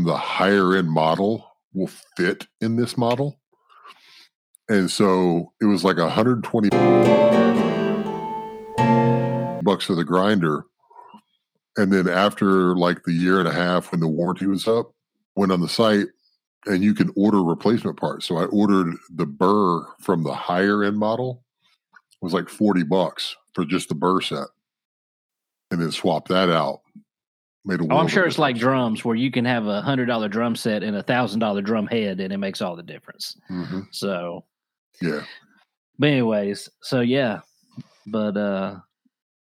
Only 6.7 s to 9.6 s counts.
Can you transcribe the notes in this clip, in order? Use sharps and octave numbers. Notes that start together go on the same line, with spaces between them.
B2 D3 G3 C4 F4 G#4
F3 A3 C#4 E4 C5 D5
F#3 A#3 F#4 G4
E3 G#3 A3 E4 G4
A4
C3 F3 A#3 C#4 A#4 A5